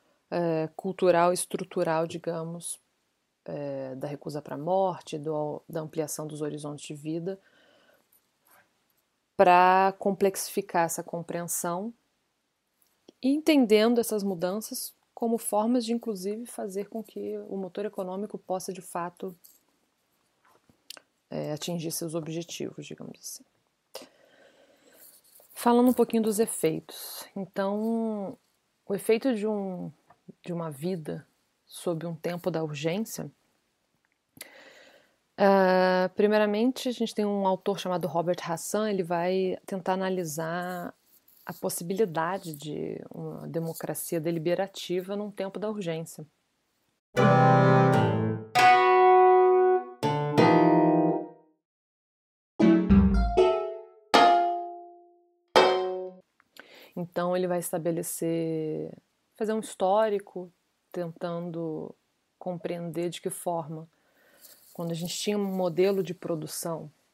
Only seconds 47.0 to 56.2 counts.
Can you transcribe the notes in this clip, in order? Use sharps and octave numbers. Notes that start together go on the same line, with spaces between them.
C3 E3 G3 G#3 B4 D5
F#2 A2
B3 F#4
D3
E3 F3 D#4 G4 A#4
F#3 A3 D4 E4 G#4
C#2 F#2 G3
A1 F5
F#4 G#4 A4 E5
F4 G#4
F#3 C5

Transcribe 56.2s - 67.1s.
Então, ele vai estabelecer, fazer um histórico, tentando compreender de que forma, quando a gente tinha um modelo de produção